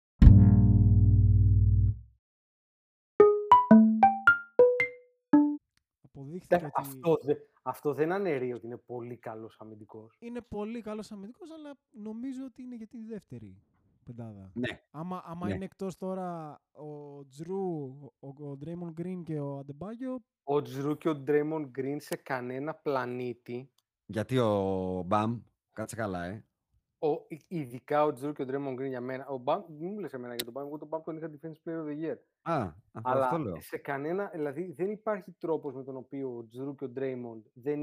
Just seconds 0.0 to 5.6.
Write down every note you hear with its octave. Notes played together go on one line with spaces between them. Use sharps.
A#1 G2
G#4
B5
A3
G5
F6
B4
C7
D4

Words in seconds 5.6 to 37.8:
Αποδείχθηκε ότι... αυτό, δε, αυτό δεν αναιρεί ότι είναι πολύ καλός αμυντικός. Είναι πολύ καλός αμυντικός, αλλά νομίζω ότι είναι για τη δεύτερη πεντάδα. Ναι. Άμα, άμα ναι. είναι εκτός τώρα ο Τζρου, ο, ο Draymond Green και ο Αντεμπάγιο. Ο Τζρου και ο Ντρέιμον Γκριν σε κανένα πλανήτη. Γιατί ο Μπαμ, κάτσε καλά, ε. Ο, ειδικά ο Τζρου και ο Ντρέιμον Γκριν για μένα. Ο Μπαμ, μην μου λες εμένα για τον Μπαμ, εγώ τον Μπαμ τον είχα defense player of the year. Α, Αλλά αυτό λέω. σε κανένα, δηλαδή δεν υπάρχει τρόπος με τον οποίο ο Τζρου και ο Ντρέιμον δεν